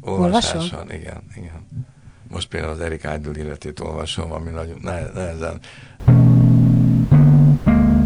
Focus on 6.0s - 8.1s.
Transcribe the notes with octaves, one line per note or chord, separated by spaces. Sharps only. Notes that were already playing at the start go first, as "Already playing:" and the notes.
B2 E3 A3 C#4
D3 A#3 B3
D2 G#3 A#3